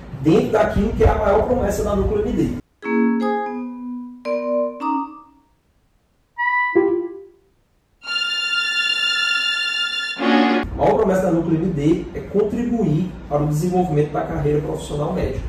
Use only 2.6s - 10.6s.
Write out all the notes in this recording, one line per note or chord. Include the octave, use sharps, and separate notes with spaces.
A#3 C#4 E4 G#4
G#4 C5 G#5 D#6
B3
B3 A#4 D5 C6
C#4 D#4 A#5 D6 D#6
B5
E4 F4 G4
F6 A6
A#3 C#4 D4 F4 F#4 G#4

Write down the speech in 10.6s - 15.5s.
A maior promessa da Núcleo MD é contribuir para o desenvolvimento da carreira profissional médica.